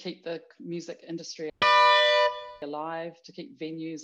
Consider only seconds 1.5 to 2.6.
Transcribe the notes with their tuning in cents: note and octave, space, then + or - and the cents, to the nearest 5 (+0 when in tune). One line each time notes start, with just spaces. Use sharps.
B4 +0 D5 +30